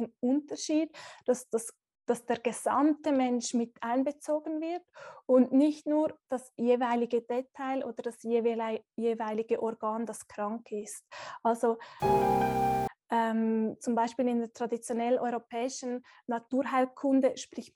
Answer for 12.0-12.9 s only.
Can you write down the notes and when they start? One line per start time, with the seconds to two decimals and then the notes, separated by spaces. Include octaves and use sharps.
12.02 C2 C3 G3 A#3 G#5
12.22 G5
12.41 G5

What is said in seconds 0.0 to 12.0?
dem Unterschied, dass das dass der gesamte Mensch mit einbezogen wird und nicht nur das jeweilige Detail oder das jeweilige Organ, das krank ist. Also